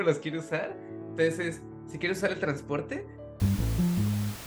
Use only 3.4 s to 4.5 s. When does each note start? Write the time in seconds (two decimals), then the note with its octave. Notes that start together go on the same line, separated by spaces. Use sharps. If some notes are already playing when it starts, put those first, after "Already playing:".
3.41 G2
3.59 A1
3.78 F3
3.97 G#2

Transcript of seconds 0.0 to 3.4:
los quiere usar. Entonces, si quieres usar el transporte,